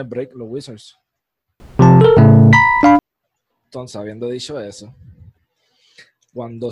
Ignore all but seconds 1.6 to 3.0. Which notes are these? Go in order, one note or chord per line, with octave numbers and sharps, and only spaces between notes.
C3 F3 A5
A4 A#4
A2 C#3 A3
A#5 B5 B6
D4 F5 B5